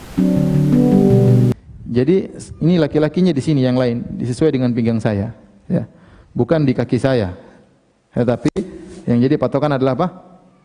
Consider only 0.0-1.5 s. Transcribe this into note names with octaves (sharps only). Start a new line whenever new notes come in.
F#3 C4 D4
D3
D3
B3
G3
B2
B2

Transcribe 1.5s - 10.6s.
jadi ini laki-lakinya di sini yang lain, disesuai dengan pinggang saya, ya bukan di kaki saya. Tetapi yang jadi patokan adalah apa?